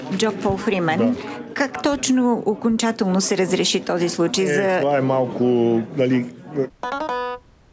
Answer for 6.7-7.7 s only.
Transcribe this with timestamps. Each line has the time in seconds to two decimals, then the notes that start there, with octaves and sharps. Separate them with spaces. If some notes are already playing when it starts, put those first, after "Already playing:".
6.83 B3
6.92 C#4
7.00 D#4
7.09 B3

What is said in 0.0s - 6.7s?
Джок Пол Фримен. Да. Как точно окончателно се разреши този случай? Е, за... Това е малко, нали,